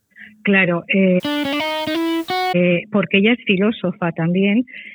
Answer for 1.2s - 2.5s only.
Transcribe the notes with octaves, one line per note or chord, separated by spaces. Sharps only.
D4
C#4
D4
D#4
D#4
E4
F#4